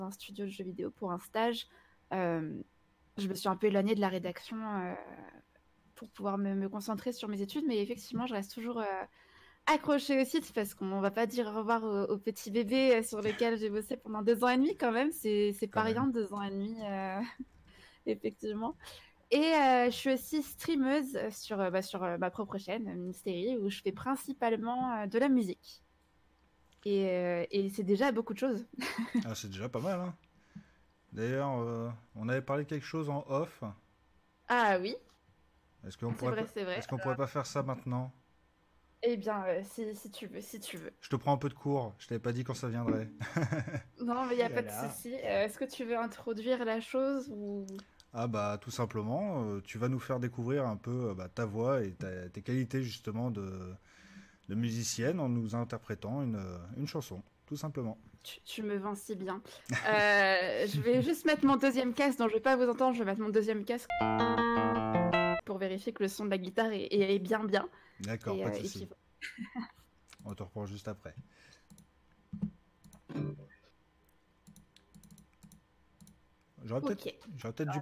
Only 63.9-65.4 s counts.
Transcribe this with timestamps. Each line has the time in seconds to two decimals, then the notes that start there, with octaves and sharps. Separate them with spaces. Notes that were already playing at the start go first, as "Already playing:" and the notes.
Already playing: F5
64.01 A2
64.20 A#3
64.38 A#3
64.57 A2
64.75 A2
64.95 F3
65.13 F3 E5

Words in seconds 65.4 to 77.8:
pour vérifier que le son de la guitare est, bien bien. D'accord, pas de euh, souci. On te reprend juste après. J'aurais peut-être dû